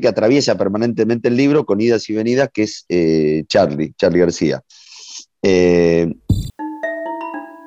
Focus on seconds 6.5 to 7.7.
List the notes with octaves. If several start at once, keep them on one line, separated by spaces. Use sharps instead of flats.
D#4
E5
E4
B5
D4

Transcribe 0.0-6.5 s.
que atraviesa permanentemente el libro con idas y venidas, que es eh, Charlie, Charlie García. Eh,